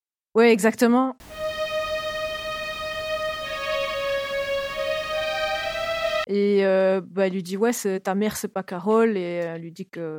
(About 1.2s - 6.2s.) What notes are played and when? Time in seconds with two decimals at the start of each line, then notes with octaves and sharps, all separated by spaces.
1.28 D#5
2.12 D#5
2.97 D#5
3.39 C#5
4.65 D#5
5.08 G5
5.50 E5
5.92 D#5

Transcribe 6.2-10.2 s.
Et euh, bah, elle lui dit ouais, c'est ta mère, c'est pas Carole, et elle lui dit que.